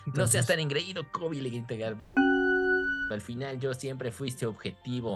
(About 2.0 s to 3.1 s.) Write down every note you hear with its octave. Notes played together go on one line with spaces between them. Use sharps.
C#4 F#4 F#6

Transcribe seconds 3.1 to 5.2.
Al final yo siempre fuiste objetivo.